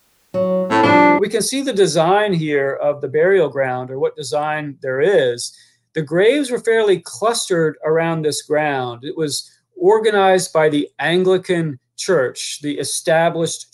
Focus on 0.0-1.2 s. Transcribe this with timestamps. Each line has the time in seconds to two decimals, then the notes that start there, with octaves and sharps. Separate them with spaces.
0.34 F#3
0.70 A2 C4
0.83 C3 F3 G3 D4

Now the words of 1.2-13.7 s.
we can see the design here of the burial ground or what design there is. The graves were fairly clustered around this ground. It was organized by the Anglican Church, the established